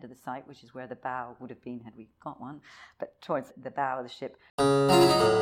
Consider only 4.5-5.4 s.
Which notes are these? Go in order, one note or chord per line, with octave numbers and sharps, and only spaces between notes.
C#3
F#3 F4
E4
D#4
A2